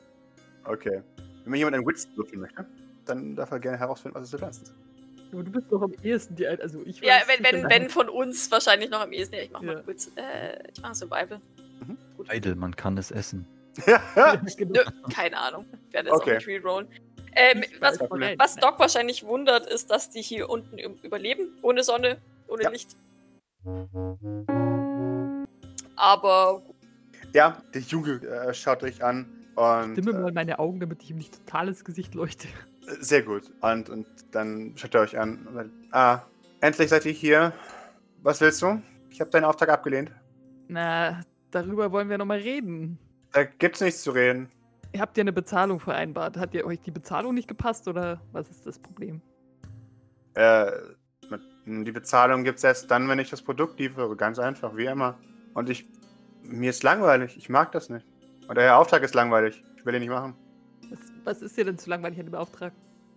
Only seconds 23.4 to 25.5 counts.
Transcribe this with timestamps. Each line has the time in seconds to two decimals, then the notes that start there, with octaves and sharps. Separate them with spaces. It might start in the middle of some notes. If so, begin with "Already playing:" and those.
23.62 F#2
23.91 F#2
24.20 G#2
24.49 A#2 C#4
24.93 B2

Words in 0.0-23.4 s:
Okay. Wenn mir jemand einen Witz würfeln möchte, dann darf er gerne herausfinden, was es für Pflanzen sind. Aber du bist doch am ehesten die, Alt- also ich ja, weiß wenn, nicht, wenn, aber- wenn von uns wahrscheinlich noch am ehesten. Ja, ich mach mal Ja. kurz. Äh, ich mach Survival. Idle, man kann es essen. Ja, genau. Nö, keine Ahnung. Ich werde jetzt Okay. auch nicht rerollen. Ähm, was, was Doc wahrscheinlich wundert, ist, dass die hier unten überleben. Ohne Sonne, ohne Ja. Licht.